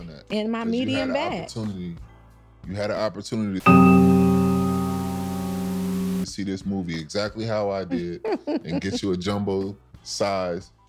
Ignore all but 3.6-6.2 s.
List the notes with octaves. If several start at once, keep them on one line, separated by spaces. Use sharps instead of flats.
F#2 C3 D#6 E7